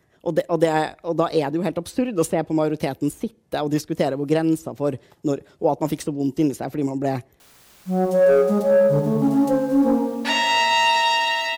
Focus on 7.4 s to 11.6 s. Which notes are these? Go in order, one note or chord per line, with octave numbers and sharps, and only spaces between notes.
F#3
C#5
G#4
G#3
C#5
D3
A3
C#4
C#4
C5
C#4
A#3
E5 A#5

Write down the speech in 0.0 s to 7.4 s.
Og, det, og, det, og, da er det jo helt absurd å se på majoriteten sitte og diskutere hvor grensa for når, Og at man fikk så vondt inni seg fordi man ble